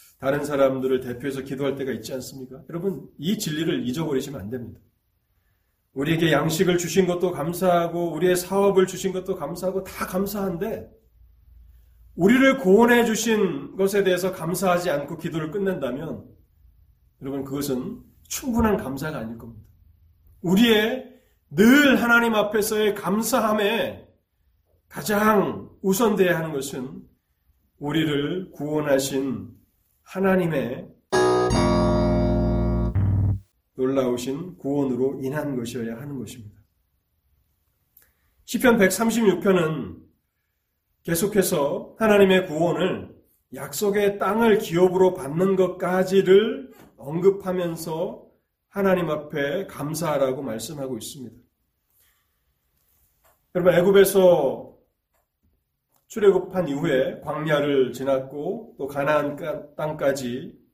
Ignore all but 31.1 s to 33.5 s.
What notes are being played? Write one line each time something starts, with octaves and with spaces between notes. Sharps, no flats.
B1 G#4 A#5
A#1 F2 A3 C4 A#5
A#1 G2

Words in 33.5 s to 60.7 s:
놀라우신 구원으로 인한 것이어야 하는 것입니다. 시편 136편은 계속해서 하나님의 구원을 약속의 땅을 기업으로 받는 것까지를 언급하면서 하나님 앞에 감사하라고 말씀하고 있습니다. 여러분 애굽에서 출애굽한 이후에 광야를 지났고 또 가나안 땅까지